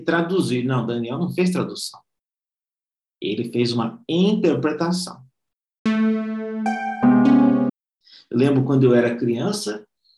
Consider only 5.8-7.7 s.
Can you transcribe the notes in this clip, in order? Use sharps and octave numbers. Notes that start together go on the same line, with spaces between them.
A3
F#5 G5
C3 G#3 B3
C#4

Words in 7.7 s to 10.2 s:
Eu lembro quando eu era criança,